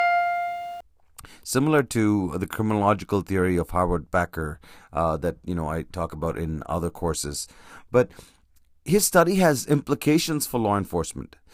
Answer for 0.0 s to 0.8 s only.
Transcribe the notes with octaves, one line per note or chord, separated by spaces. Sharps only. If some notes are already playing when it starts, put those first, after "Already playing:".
Already playing: F5